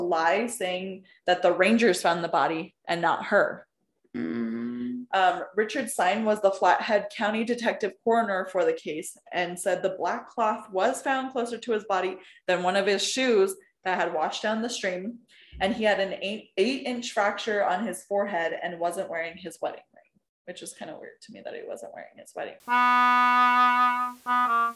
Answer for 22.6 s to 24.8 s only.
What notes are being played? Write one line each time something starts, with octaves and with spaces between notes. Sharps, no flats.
B3
B3
A#3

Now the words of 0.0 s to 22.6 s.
lie, saying that the Rangers found the body and not her. Mm. Um, Richard Stein was the Flathead County Detective Coroner for the case and said the black cloth was found closer to his body than one of his shoes that had washed down the stream. And he had an eight, eight inch fracture on his forehead and wasn't wearing his wedding ring, which is kind of weird to me that he wasn't wearing his wedding